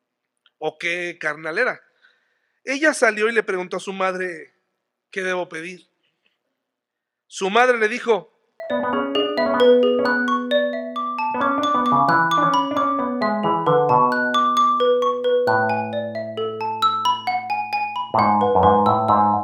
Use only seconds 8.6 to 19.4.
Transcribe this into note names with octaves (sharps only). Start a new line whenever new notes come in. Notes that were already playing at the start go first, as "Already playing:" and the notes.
Already playing: E5
B3 D5
B3
C#4 G#4
D4 G#4
B3 E5
C#4
B3
B4
G#4
C#4
B3 F#6
C#6
D5
E5
D6
A5
B3
C#4 D6
D4
D6
B3
D6
C#3
E3 F#6
D6
D4
C#4
B5
D4
C#4 D6
B3 C#5
G#3 E5
E3 G#4
D3 B4
B2 A5
F#6
D6
D6
B4
C#6
B4
A2 F#6
G#5
D5
E5
A4
A5
E6
B5
F#5
G#5
G#5
B5
A2
G#2 F#5
B4
F#2
G#2 B4
A2 E6
G#2 E6